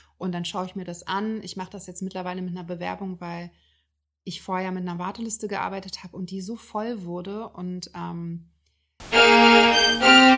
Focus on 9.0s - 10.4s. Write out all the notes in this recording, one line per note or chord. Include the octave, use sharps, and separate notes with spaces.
A#3 D#4 G#4 F6
F6
G6
C4 G4 F6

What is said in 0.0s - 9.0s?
Und dann schaue ich mir das an. Ich mache das jetzt mittlerweile mit einer Bewerbung, weil ich vorher mit einer Warteliste gearbeitet habe und die so voll wurde und ähm,